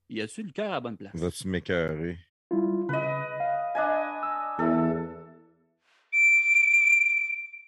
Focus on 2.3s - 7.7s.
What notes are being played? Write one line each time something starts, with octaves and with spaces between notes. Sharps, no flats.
G3 E4 F4
C#3 B4 D#5
F5
D4 D#5 G#5
E6
E2 A4 E5
D7